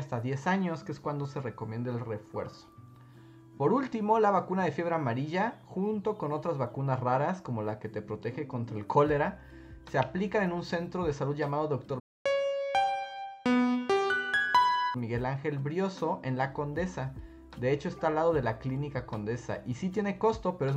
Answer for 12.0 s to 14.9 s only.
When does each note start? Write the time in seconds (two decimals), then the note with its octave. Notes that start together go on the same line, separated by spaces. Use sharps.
12.26 C#5
12.75 G5
13.46 B3
13.89 G4
14.10 F#6
14.34 G#6
14.55 B5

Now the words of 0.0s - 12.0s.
hasta 10 años, que es cuando se recomienda el refuerzo. Por último, la vacuna de fiebre amarilla, junto con otras vacunas raras como la que te protege contra el cólera, se aplican en un centro de salud llamado Dr.